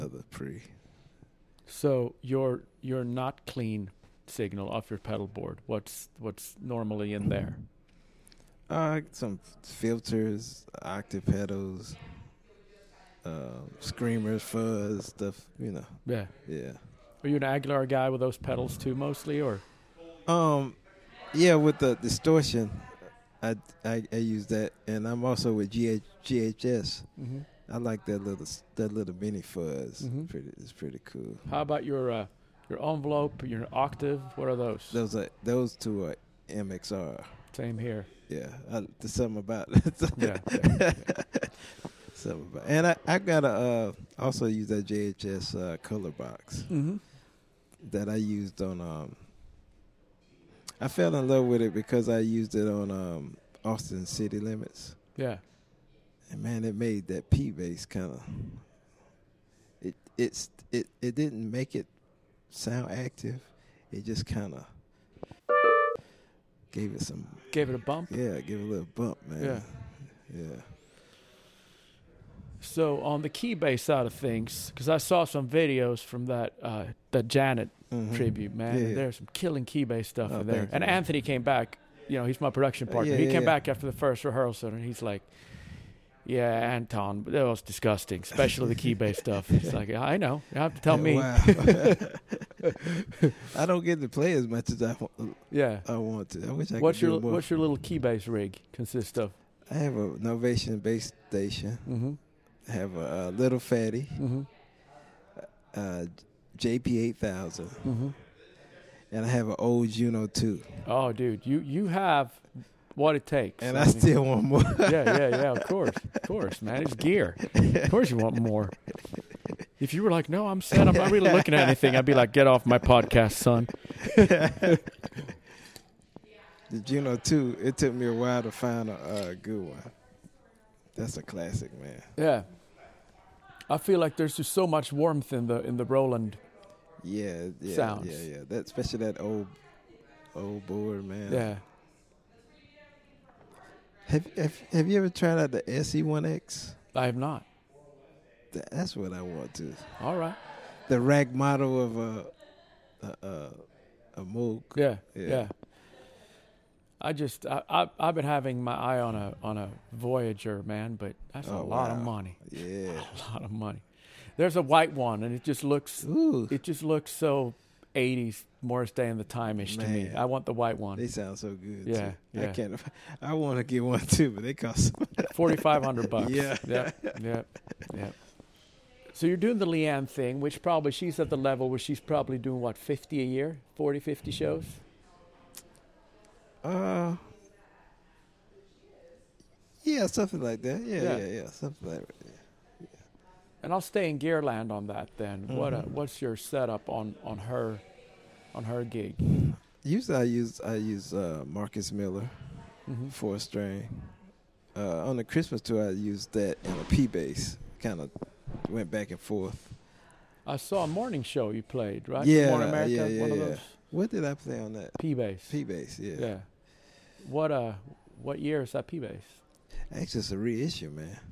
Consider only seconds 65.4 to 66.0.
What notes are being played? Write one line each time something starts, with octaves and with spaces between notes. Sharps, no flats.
B4 D5
A#4
A4